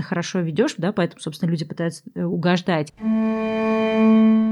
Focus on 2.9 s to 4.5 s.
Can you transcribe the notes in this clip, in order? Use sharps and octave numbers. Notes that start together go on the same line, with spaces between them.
A3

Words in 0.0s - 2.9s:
хорошо ведешь, да, поэтому, собственно, люди пытаются э, угождать.